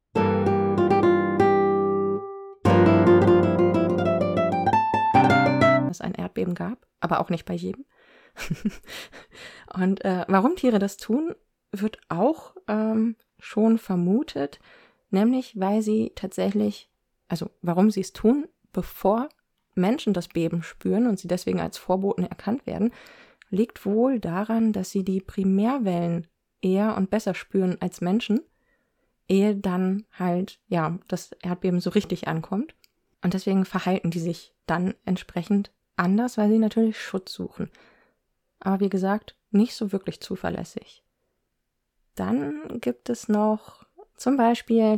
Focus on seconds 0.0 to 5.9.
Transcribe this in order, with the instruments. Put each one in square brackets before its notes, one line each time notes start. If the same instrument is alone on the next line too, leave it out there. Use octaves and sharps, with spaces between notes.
[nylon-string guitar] G2 E3 G3 A#3 A4
G4
F4
G4
F4
G4
G2 F3 A#3 D4 F4
E4
F4
G4
F4
E4
F4
E4
F4
F5
E5
D5
E5
G5
G5
A5
A5
C3 G3 D4 G5
G5
F5
D5
E5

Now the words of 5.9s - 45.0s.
es ein Erdbeben gab, aber auch nicht bei jedem. und äh, warum Tiere das tun, wird auch ähm, schon vermutet, nämlich weil sie tatsächlich, also warum sie es tun, bevor Menschen das Beben spüren und sie deswegen als Vorboten erkannt werden, liegt wohl daran, dass sie die Primärwellen eher und besser spüren als Menschen, ehe dann halt, ja, das Erdbeben so richtig ankommt. Und deswegen verhalten die sich dann entsprechend anders, weil sie natürlich Schutz suchen. Aber wie gesagt, nicht so wirklich zuverlässig. Dann gibt es noch zum Beispiel